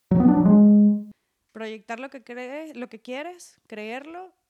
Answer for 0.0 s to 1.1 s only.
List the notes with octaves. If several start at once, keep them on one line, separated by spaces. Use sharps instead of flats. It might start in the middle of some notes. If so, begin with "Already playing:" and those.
F#3
B3
D4
F#3
G#3